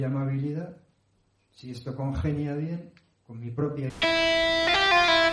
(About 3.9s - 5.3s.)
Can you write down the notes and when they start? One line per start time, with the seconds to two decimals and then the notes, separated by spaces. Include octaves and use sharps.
4.04 E4
4.67 F4
4.74 G4
4.91 F4
5.08 E4